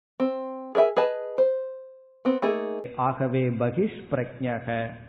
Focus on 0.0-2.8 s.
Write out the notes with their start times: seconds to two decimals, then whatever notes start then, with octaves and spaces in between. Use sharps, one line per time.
0.20 C4
0.75 G#4 A#4 D#5 E5 G#5
0.96 G#4 B4 D#5 A5
1.38 C5
2.25 B3 C4
2.42 A3 A#3 D#4 G#4